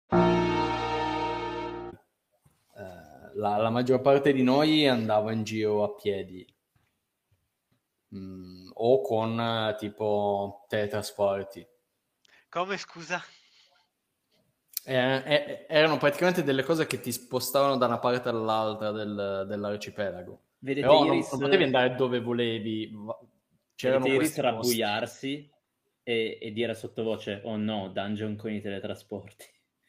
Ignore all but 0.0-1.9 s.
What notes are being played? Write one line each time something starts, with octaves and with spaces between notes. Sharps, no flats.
A#1 D#4 A4 A#4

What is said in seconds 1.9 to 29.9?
Eh, la, la maggior parte di noi andava in giro a piedi mh, o con eh, tipo teletrasporti. Come, scusa? Eh, eh, erano praticamente delle cose che ti spostavano da una parte all'altra del- dell'arcipelago. Vedete Però non, Iris, non potevi andare dove volevi. C'erano vedete Iris rabbuiarsi e, e dire sottovoce, oh no, dungeon con i teletrasporti.